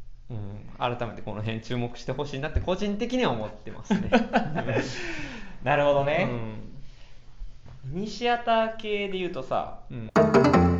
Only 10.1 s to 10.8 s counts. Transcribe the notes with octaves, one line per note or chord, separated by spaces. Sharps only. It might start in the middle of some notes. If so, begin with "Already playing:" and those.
D#3 A3
C3 A#3
D4
F2 C4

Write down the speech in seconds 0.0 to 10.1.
あ、うん、改めてこの辺注目してほしいなって個人的には思ってますね。なるほどね、うん。ミニシアター系で言うとさ、うん。